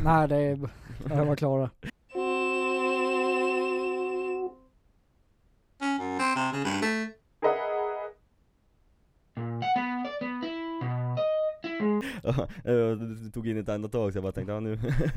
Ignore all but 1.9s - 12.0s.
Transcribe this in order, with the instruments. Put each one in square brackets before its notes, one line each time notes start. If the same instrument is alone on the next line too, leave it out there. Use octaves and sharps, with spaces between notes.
[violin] C4 E7 [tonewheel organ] F#4
[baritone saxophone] C#4
F#2
C4
C3
C#3
G2
A3
[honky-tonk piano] G#4 A#4 B4 D#5 E5 F#5
[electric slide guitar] A#2
F#5
B3
D5
B3
E4
B2
D#5
E4
G#3